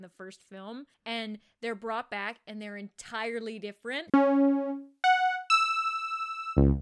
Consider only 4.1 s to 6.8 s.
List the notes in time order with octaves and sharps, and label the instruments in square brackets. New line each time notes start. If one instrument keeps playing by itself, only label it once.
[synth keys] C#4
F#5
E6
C#2